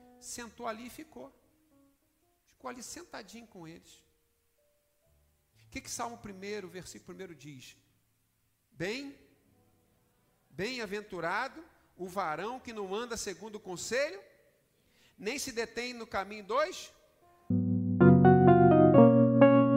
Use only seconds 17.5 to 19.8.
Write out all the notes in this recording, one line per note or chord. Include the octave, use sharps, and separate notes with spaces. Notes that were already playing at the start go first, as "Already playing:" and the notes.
Already playing: G#2 F#3 B3
F#2 C#3 F#3 B3 F4 F5
F#4 F#5
F4 F5
D#4 D#5
B2 A#3 C#4 C#5
C#4 C#5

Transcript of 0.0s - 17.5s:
Sentou ali e ficou. Ficou ali sentadinho com eles. O que, que Salmo 1, versículo 1 diz? Bem, bem-aventurado o varão que não anda segundo o conselho, nem se detém no caminho dois,